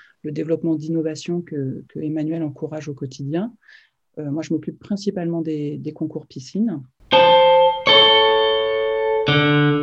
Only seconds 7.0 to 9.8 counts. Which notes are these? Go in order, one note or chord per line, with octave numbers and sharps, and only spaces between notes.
C5 A5
A4 C#5
D3